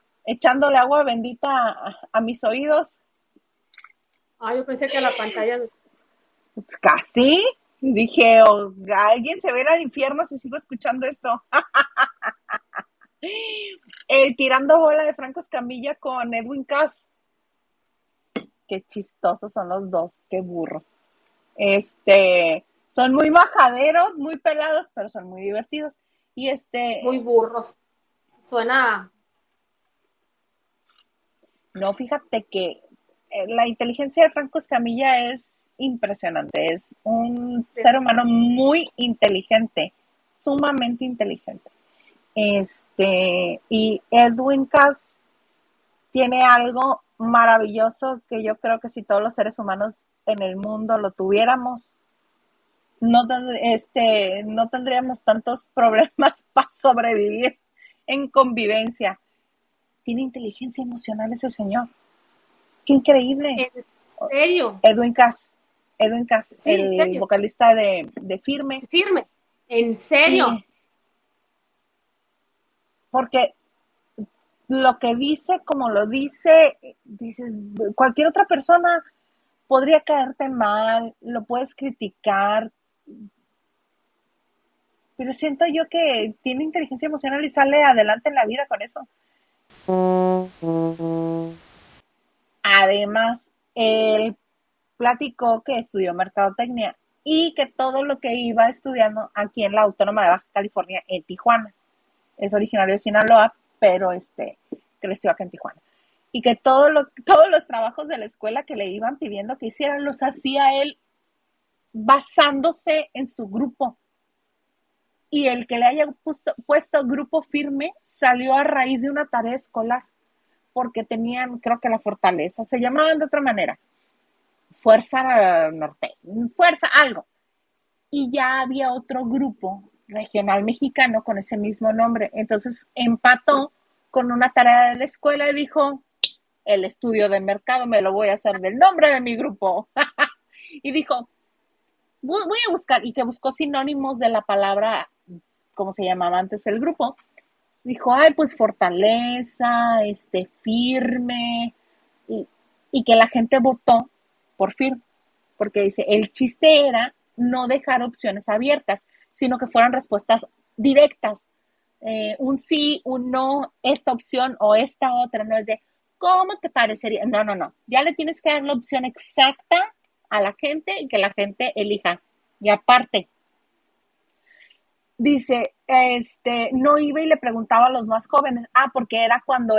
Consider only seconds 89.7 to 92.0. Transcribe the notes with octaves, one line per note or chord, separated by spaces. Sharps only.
F#3
E3
E3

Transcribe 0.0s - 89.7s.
echándole agua bendita a, a mis oídos, Ah, yo pensé que la pantalla. casi. Dije, "Oh, alguien se va a ir al infierno si sigo escuchando esto. el tirando bola de Franco Escamilla con Edwin Cass. Qué chistosos son los dos, qué burros. Este, son muy majaderos, muy pelados, pero son muy divertidos. Y este, Muy burros. Suena. no, fíjate que la inteligencia de Franco Escamilla es impresionante. Es un Sí. ser humano muy inteligente, sumamente inteligente. Este, y Edwin Cass tiene algo maravilloso que yo creo que si todos los seres humanos en el mundo lo tuviéramos, no, este, no tendríamos tantos problemas para sobrevivir en convivencia. Tiene inteligencia emocional ese señor. Qué increíble. En serio. Edwin Cass. Edwin Cass, Sí, el vocalista de, de Firme. Firme. En serio. Sí. porque lo que dice, como lo dice, dices, cualquier otra persona podría caerte mal, lo puedes criticar, pero siento yo que tiene inteligencia emocional y sale adelante en la vida con eso.